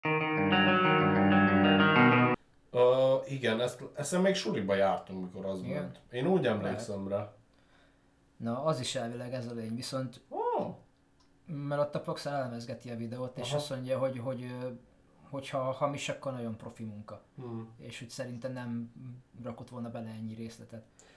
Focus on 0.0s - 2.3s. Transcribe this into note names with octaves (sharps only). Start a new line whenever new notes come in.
D#3
D#3
G2
F#3
F#3
D#3
G2
G2
F#3
G2
D#3
D#3
B2
B2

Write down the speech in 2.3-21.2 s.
Uh, igen, ezt, ezt még suliba jártunk, mikor az Igen. ment. Én úgy emlékszem rá. Na, az is elvileg ez a lény, viszont Oh. mert ott a Proxer elemezgeti a videót, és Aha. azt mondja, hogy, hogy hogyha hamis, akkor nagyon profi munka. Hmm. És hogy szerintem nem rakott volna bele ennyi részletet.